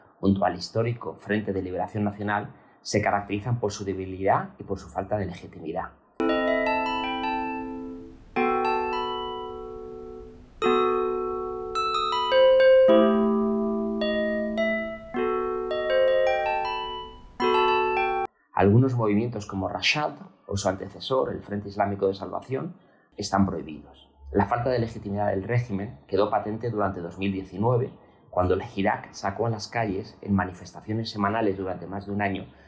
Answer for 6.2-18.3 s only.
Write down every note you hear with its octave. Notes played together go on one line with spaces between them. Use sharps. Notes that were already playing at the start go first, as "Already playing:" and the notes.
Already playing: C4 E4 A4
D#5
E5
A5
B5
G5
A5
B3 F#4 A4 G5
A5
B5
B3 F#4 A4 D#6
E6
D#6
B5
C5
C5
A3 E4 G4
D#5
E5
B3 F#4 A4
D#5
C5
D#5
G5
A5
B5
B3 F#4 A4 B5
A5
A5
G5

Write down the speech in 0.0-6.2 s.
junto al histórico Frente de Liberación Nacional se caracterizan por su debilidad y por su falta de legitimidad.